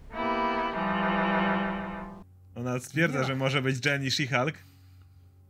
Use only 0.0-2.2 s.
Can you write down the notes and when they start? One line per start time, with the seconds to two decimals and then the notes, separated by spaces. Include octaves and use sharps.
0.13 A#3 B3 E4 G4
0.76 E3 F3 G3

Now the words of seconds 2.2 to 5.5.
Ona stwierdza, Nie że może być Jen i She-Hulk